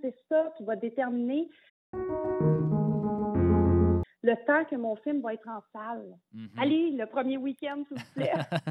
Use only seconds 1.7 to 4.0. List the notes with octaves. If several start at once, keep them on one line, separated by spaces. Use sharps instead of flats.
F#4
D#4
F#4
D#3
D#3
G#3
G#3
G#3
G#3
F2
G#3
F2
G#3